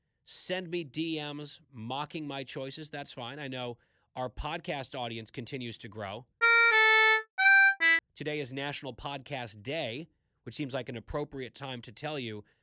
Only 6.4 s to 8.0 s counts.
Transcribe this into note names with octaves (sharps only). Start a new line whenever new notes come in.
A#4
A4
G5
E4